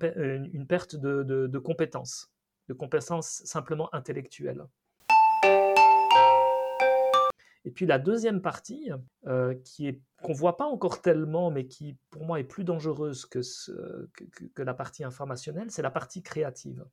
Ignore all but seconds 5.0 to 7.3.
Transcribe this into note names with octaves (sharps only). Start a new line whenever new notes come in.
A5
G4 D5 G5
A5
C5 G5 A#5
C5 G5
D6